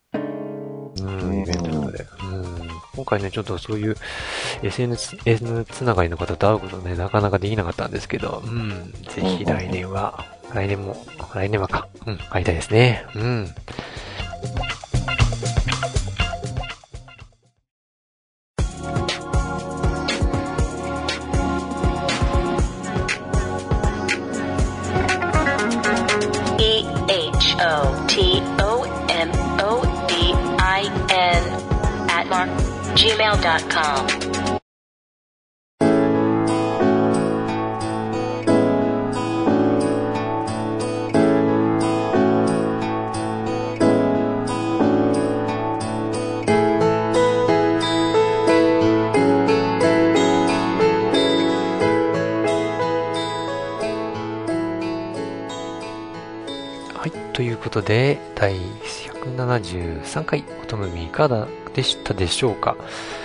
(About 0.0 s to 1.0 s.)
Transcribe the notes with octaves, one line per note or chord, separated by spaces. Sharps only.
C#3 G#3 A3 D4 D#4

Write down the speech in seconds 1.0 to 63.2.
うん、イベントなので。うん、今回ね、ちょっとそういう SNS、N つながりの方と会うことね、なかなかできなかったんですけど、うん、ぜひ来年は、来年も、来年はか、うん、会いたいですね。うん。gmail.com. ということで、第173回、おとむみいかがでしたでしょうか？